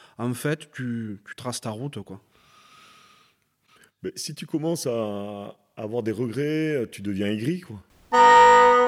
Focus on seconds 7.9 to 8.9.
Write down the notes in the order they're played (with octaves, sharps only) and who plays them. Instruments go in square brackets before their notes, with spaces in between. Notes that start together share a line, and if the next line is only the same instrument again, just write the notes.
[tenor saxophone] B3 [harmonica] A#5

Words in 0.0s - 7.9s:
en fait, tu, tu traces ta route, quoi. Mais si tu commences à, avoir des regrets, tu deviens aigri, quoi.